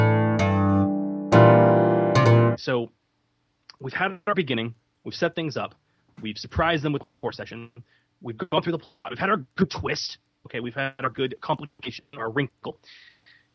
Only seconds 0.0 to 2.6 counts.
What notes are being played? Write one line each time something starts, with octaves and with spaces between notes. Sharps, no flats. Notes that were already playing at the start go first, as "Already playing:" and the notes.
Already playing: A2 E3 A3 D4
G2
A#2 E3 G3 D4 F4
C3
A#2